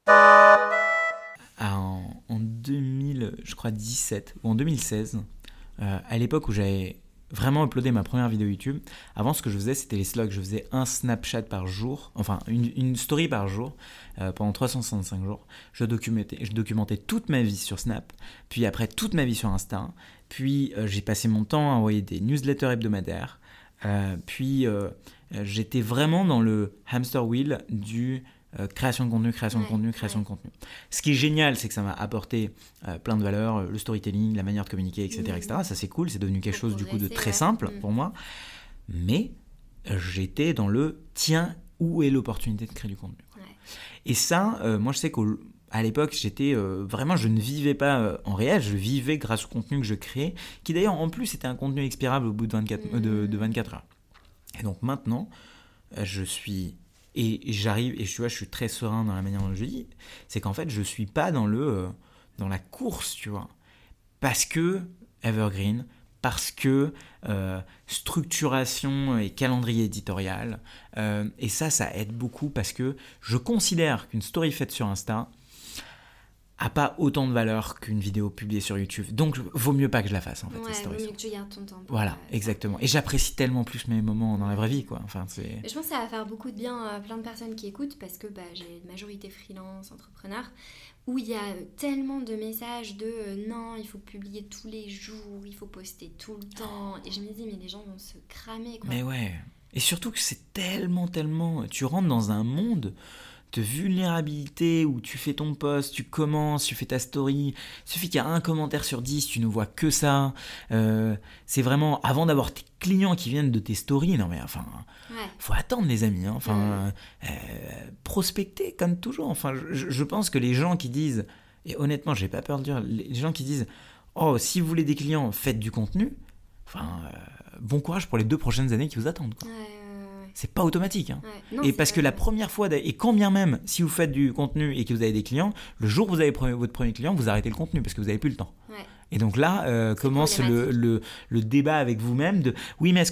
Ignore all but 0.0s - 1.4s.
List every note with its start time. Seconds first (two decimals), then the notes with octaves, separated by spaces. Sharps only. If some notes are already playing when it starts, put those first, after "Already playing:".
0.08 G#3 B4 D5 D#5
0.71 E5